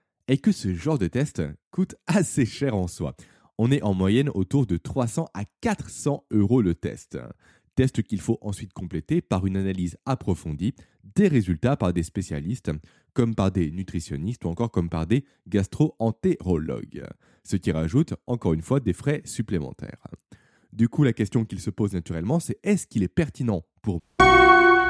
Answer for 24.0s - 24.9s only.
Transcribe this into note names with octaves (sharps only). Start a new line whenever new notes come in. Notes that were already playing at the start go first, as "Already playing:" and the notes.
B1 F4 F#4 C#6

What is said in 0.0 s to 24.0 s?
est que ce genre de test coûte assez cher en soi. On est en moyenne autour de 300 à 400 euros le test. Test qu'il faut ensuite compléter par une analyse approfondie des résultats par des spécialistes, comme par des nutritionnistes ou encore comme par des gastro-entérologues, ce qui rajoute encore une fois des frais supplémentaires. Du coup, la question qu'il se pose naturellement, c'est est-ce qu'il est pertinent pour